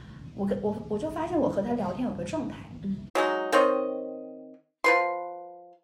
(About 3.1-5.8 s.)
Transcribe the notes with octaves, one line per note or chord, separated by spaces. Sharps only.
F#3 G#3 D#4
D#3 C4 C#5 D#5
F3 B4 C6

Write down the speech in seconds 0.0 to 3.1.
我跟我我就发现我和他聊天有个状态，嗯。